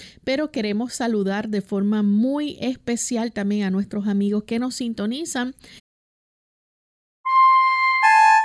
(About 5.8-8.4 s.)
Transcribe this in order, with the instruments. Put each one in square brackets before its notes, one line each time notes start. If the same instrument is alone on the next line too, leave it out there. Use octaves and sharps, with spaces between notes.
[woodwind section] C6
[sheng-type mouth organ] G#5 A5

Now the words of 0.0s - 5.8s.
Pero queremos saludar de forma muy especial también a nuestros amigos que nos sintonizan